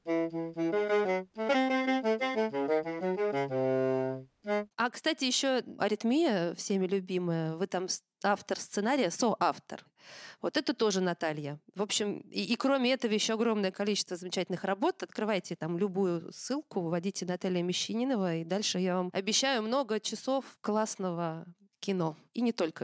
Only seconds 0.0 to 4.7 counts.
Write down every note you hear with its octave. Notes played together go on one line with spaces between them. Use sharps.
E3
E3
E3
G#3
G#3
F#3
A3
C#4
C4
C4
C4
A3
C4
A3
C#3
D#3
E3
F#3
G#3
C#3
C3
G#3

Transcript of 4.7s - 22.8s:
А, кстати, еще аритмия, всеми любимая. Вы там автор сценария, соавтор. Вот это тоже Наталья. В общем, и, и кроме этого еще огромное количество замечательных работ. Открывайте там любую ссылку, вводите Наталья Мещанинова, и дальше я вам обещаю много часов классного кино. И не только.